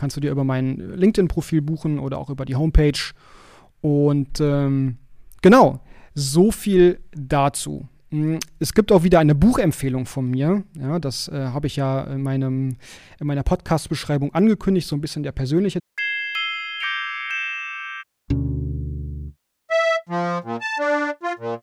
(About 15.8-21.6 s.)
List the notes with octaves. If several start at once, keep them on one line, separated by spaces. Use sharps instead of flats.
G#6 C7 E7 G7
E6 C7 D#7 G7
D6 G6 A#6 C#7 D7 F7
G6 E7
D2 B2 C#4
E5
F3
A#2
A5
D4
F4
A#2